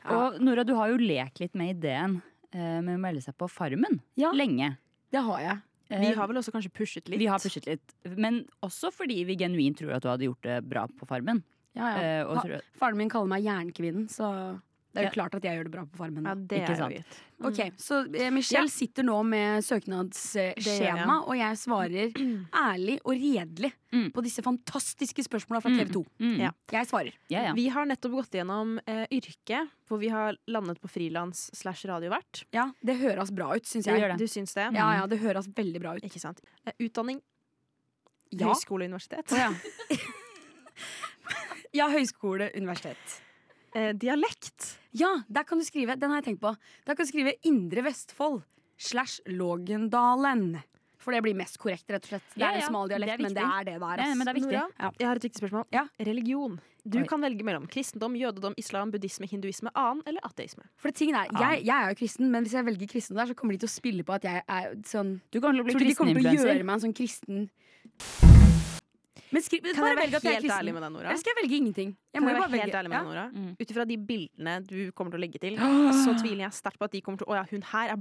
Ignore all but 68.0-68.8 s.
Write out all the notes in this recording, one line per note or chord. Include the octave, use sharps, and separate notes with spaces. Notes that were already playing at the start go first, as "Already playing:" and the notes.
E3
A2
F3
E3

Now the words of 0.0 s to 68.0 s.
Ja. Og Nora, du har jo lekt litt med ideen med å melde seg på Farmen Ja. lenge. Det har jeg. Eh, Vi har vel også kanskje pushet litt. vi har pushet litt. Men også fordi vi genuint tror at du hadde gjort det bra på Farmen. Ja, ja. Eh, Faren min kaller meg jernkvinnen, så det er jo Ja. klart at jeg gjør det bra på Farmen. Ja, det Ikke er sant. gitt. Ok, Så eh, Michelle Ja. sitter nå med søknadsskjema, og jeg svarer ærlig og redelig Mm. på disse fantastiske spørsmåla fra TV 2. mm, Ja. Jeg svarer. ja, ja. Vi har nettopp gått gjennom eh, yrke, hvor vi har landet på frilans slash radiovert. Ja, Det høres bra ut, syns jeg. gjør det. Du syns det? Ja, ja, det høres veldig bra ut. Ikke sant. Eh, utdanning. Ja. Høyskole, universitet. Oh, ja. ja, høyskole, universitet. Eh, dialekt. Ja, der kan du skrive Den har jeg tenkt på. Der kan du skrive Indre Vestfold slash Lågendalen. For det blir mest korrekt, rett og slett. Det Ja, er en ja, smal det dialekt, men det er det der. er. Ja, men det er viktig. Nora, Ja. jeg har et viktig spørsmål. Ja. Religion. Du Oi. kan velge mellom kristendom, jødedom, islam, buddhisme, hinduisme, annen eller ateisme. For det tingen er, jeg, jeg er jo kristen, men hvis jeg velger kristen der, så kommer de til å spille på at jeg er sånn Du kan bli kristen Tror du de kommer til å gjøre meg en sånn kristen